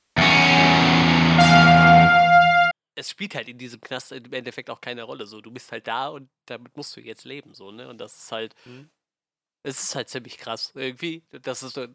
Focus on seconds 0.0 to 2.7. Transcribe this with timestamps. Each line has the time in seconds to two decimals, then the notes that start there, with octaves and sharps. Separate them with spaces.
0.18 E2 C#4
1.38 F5